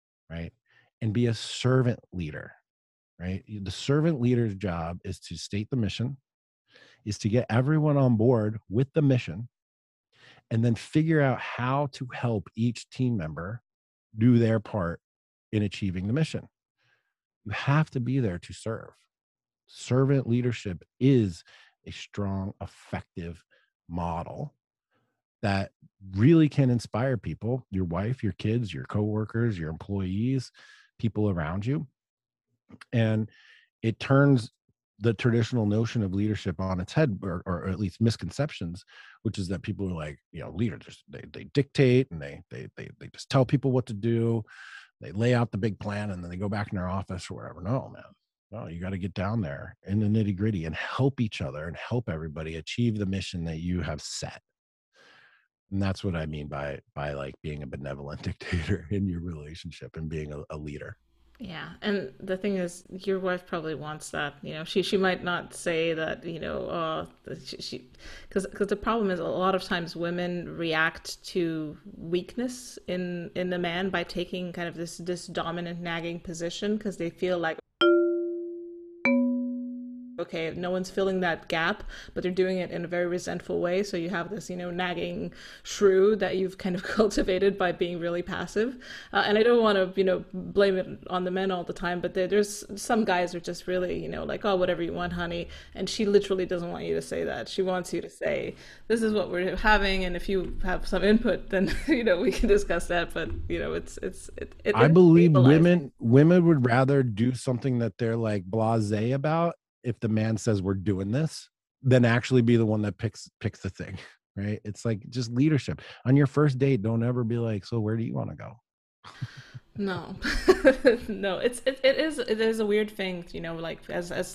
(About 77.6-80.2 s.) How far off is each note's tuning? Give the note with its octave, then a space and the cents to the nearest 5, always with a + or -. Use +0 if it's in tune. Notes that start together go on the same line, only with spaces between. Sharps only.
F4 -20 D5 +20
B3 +0 C#5 -15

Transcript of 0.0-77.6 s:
right? And be a servant leader, right? The servant leader's job is to state the mission, is to get everyone on board with the mission, and then figure out how to help each team member do their part in achieving the mission. You have to be there to serve. Servant leadership is a strong, effective model that really can inspire people your wife, your kids, your coworkers, your employees, people around you. And it turns the traditional notion of leadership on its head or, or at least misconceptions which is that people are like you know leaders they, they dictate and they, they they they just tell people what to do. They lay out the big plan and then they go back in their office or whatever. No man. No you got to get down there in the nitty gritty and help each other and help everybody achieve the mission that you have set. And that's what i mean by by like being a benevolent dictator in your relationship and being a, a leader Yeah, and the thing is, your wife probably wants that. You know, she she might not say that. You know, uh, she because because the problem is a lot of times women react to weakness in in the man by taking kind of this this dominant nagging position because they feel like